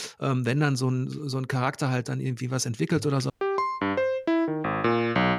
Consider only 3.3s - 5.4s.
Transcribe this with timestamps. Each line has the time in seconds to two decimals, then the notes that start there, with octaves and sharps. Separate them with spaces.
3.41 G4
3.58 C6
3.81 G2
3.97 C5
4.27 E4
4.48 D#3
4.64 G#1
4.84 A#2
5.16 B1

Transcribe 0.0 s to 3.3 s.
Ähm, wenn dann so ein, so ein Charakter halt dann irgendwie was entwickelt oder so,